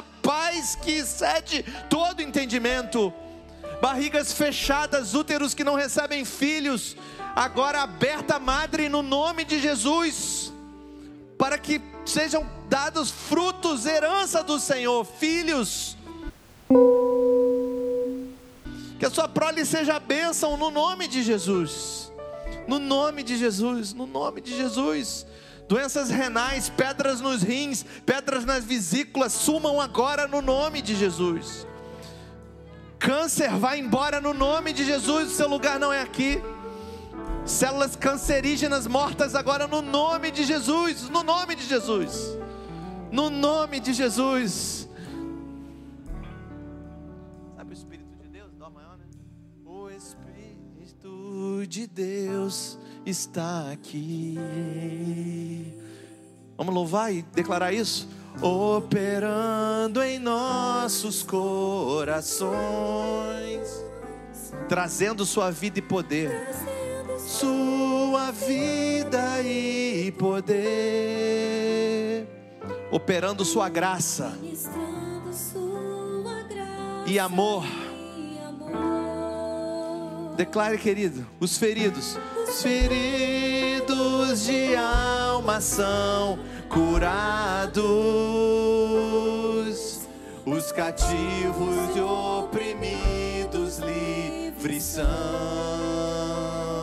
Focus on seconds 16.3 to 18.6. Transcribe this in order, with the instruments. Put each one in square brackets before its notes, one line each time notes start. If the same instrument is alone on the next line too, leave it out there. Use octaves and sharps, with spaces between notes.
[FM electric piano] C4 B4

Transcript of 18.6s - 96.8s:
que a sua prole seja bênção no nome de Jesus. No nome de Jesus, no nome de Jesus doenças renais, pedras nos rins, pedras nas vesículas, sumam agora no nome de Jesus. Câncer, vai embora no nome de Jesus, o seu lugar não é aqui. Células cancerígenas mortas agora no nome de Jesus, no nome de Jesus. No nome de Jesus. Sabe o Espírito de Deus? Dó maior, né? O Espírito de Deus está aqui. Vamos louvar e declarar isso? Operando em nossos corações, trazendo sua vida e poder. Sua vida e poder, operando sua graça e amor. Declare, querido, os feridos. Os feridos de alma são curados, os cativos e oprimidos livres são,